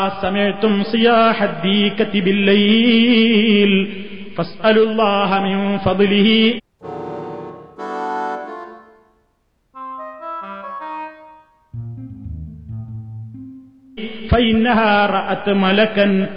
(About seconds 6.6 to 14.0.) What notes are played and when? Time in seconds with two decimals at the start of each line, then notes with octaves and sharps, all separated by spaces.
6.82 E2 A#2 D3 D#3 F#3
7.78 G3 B3 D4 E4 F#4 A4
8.46 A3 F4
9.75 C4
9.99 D#5
10.21 E4
10.42 G3
10.63 C#5
10.80 D#4
11.74 A#2
11.97 C4
12.10 G#2
12.24 D#2
12.47 A3
12.69 A2
12.88 A2
13.34 C4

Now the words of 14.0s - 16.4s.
فإنها رأت ملكا